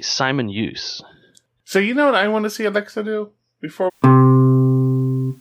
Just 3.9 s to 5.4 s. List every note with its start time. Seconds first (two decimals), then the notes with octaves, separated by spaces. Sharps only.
4.04 C3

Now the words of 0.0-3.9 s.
Simon Use. So you know what I want to see Alexa do before